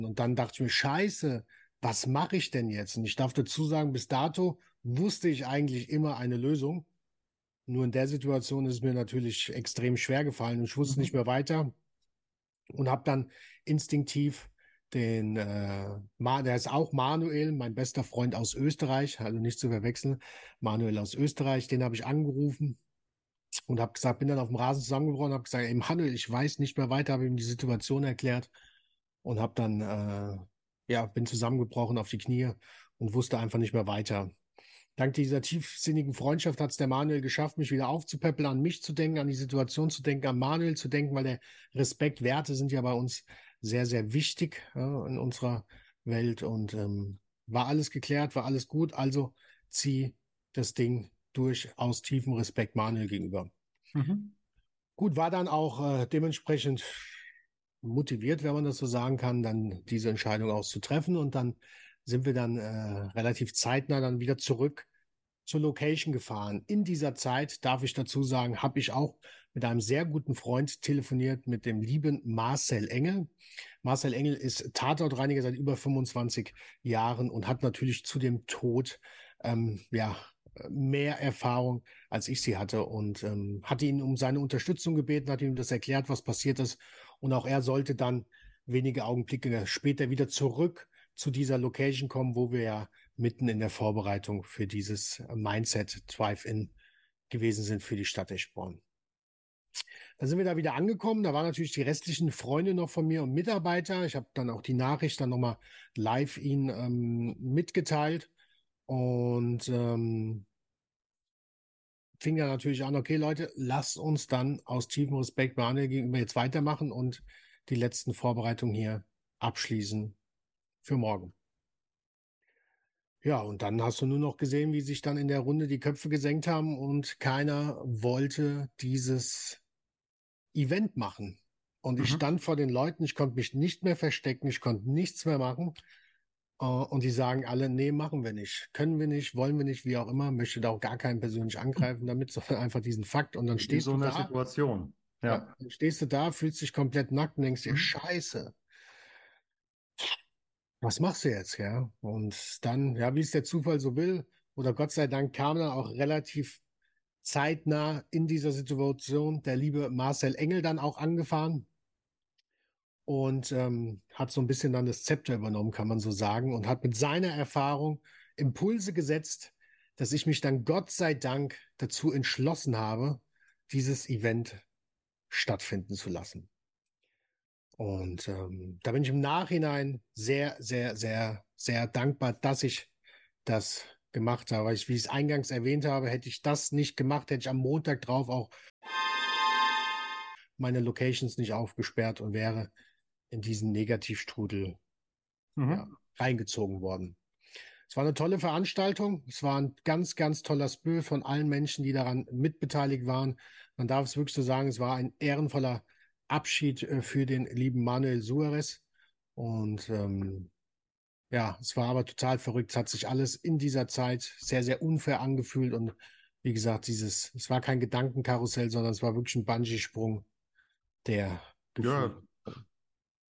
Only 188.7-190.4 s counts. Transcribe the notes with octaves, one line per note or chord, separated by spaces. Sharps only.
A5 A#5 C6 D#6 G6 A6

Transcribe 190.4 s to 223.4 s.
meine Locations nicht aufgesperrt und wäre in diesen Negativstrudel mhm. ja, reingezogen worden. Es war eine tolle Veranstaltung. Es war ein ganz, ganz toller Spö von allen Menschen, die daran mitbeteiligt waren. Man darf es wirklich so sagen, es war ein ehrenvoller Abschied äh, für den lieben Manuel Suarez. Und ähm, ja, es war aber total verrückt. Es hat sich alles in dieser Zeit sehr, sehr unfair angefühlt. Und wie gesagt, dieses, es war kein Gedankenkarussell, sondern es war wirklich ein Bungee-Sprung, der Gefühl. Ja.